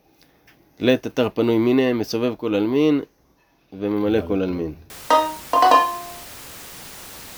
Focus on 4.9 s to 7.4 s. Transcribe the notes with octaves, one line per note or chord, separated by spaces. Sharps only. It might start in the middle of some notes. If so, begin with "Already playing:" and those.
D#4
F4
F#4
F4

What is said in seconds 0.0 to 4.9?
לית אתר פנוי מיניה, מסובב כל עלמין וממלא כל עלמין.